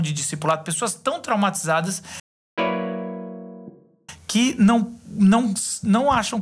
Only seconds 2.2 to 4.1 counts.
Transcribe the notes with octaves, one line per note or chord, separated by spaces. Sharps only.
F#3 A#3 E4 B4 C#5 D5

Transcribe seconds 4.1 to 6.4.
que não, não, não acham